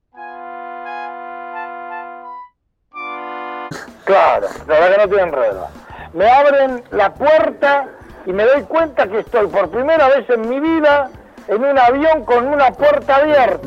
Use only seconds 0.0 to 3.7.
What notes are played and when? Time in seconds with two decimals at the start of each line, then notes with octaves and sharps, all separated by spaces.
0.14 B3 F4 G#5
0.84 G#5
1.53 A5
1.88 A5
2.22 B5
2.92 B3 D4 F4 D6